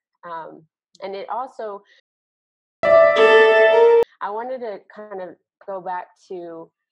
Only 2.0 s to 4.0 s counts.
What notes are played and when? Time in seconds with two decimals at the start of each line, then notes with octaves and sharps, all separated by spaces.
2.83 D5 E5
3.16 A4
3.71 A#4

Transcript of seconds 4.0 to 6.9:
I wanted to kind of go back to